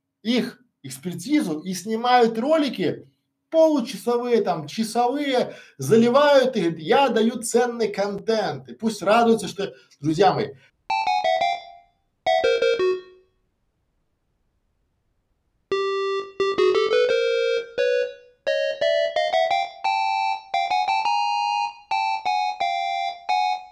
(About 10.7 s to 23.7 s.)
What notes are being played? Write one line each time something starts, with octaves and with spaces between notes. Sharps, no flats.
G5 A5
F#5 G#5
E5 F#5
F5 G5
E5 F#5
A#4 C5
A#4 C5
F#4
G4
G4
F#4 G#4
G4 A4
A4 B4
A#4 C5
B4 C#5
C#5 D#5
D5 E5
D#5 F5
E5 F#5
F5 G5
G5 A5
F5 G5
F#5 G#5
G5 A5
G#5 A#5
G5 A5
F#5 G#5
F5 G5
F#5 G#5